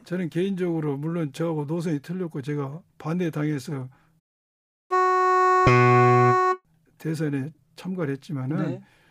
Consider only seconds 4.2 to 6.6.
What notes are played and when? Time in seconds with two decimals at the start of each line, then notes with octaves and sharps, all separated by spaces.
4.92 F#4
5.67 B2